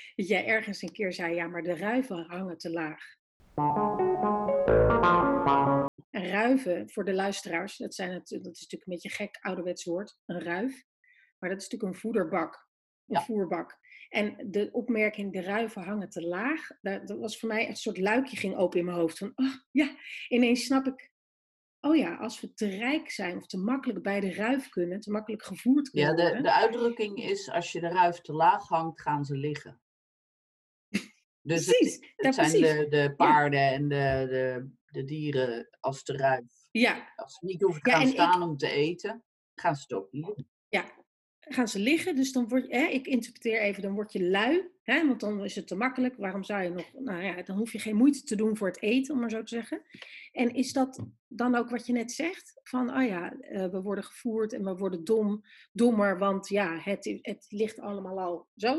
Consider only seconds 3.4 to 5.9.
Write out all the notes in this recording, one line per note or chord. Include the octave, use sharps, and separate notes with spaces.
D3
G#3
F#4
G#3
C#5
A1
A#3
F3
C#4
C#3
C#4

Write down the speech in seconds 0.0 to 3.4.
Dat jij ergens een keer zei, ja, maar de ruiven hangen te laag.